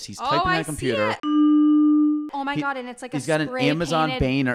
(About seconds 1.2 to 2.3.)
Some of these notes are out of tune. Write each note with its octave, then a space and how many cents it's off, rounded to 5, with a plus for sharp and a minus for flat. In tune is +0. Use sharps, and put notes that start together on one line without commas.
D4 +40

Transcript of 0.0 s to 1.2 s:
He's Oh, typing on I a computer.